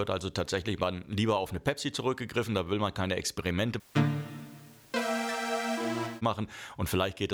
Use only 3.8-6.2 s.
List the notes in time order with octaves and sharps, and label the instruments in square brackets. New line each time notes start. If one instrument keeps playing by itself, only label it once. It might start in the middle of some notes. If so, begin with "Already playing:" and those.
[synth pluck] A2 D3 A#3
[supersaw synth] A#3 E5 G5 [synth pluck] B4 C5
[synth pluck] A6 B6
[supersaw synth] A#2 E4